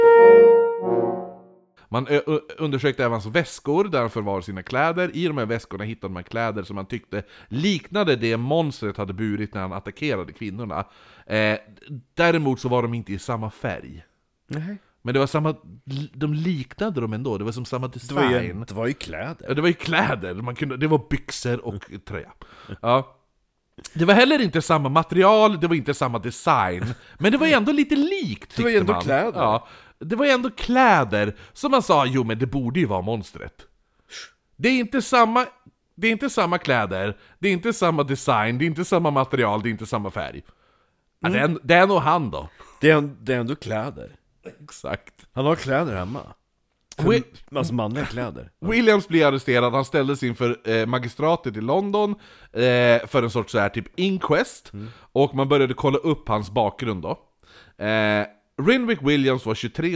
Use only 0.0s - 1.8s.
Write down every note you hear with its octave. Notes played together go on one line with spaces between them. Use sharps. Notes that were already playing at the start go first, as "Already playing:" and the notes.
Already playing: A#4
G#2 F#3 A#3
C2 A#2 F#3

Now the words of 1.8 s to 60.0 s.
Man undersökte även hans väskor, där han förvar sina kläder. I de här väskorna hittade man kläder som man tyckte liknade det monstret hade burit när han attackerade kvinnorna. Eh, däremot så var de inte i samma färg. Nej. Men det var samma, de liknade dem ändå, det var som samma Det design. var ju, det var ju kläder. Ja, det var ju kläder, man kunde, det var byxor och tröja. Ja. Det var heller inte samma material, det var inte samma design, men det var ju ändå lite likt Det var ju ändå man. kläder. Ja, det var ju ändå kläder, som man sa, jo men det borde ju vara monstret. Det är inte samma, det är inte samma kläder, det är inte samma design, det är inte samma material, det är inte samma färg. Ja, det, är, det är nog han då. Det är, det är ändå kläder. Exakt. Han har kläder hemma. Wi- Alltså manliga kläder. Williams blir arresterad, han ställdes inför eh, magistratet i London eh, för en sorts så här, typ inquest, och man började kolla upp hans bakgrund då. Eh, Rinwick Williams var 23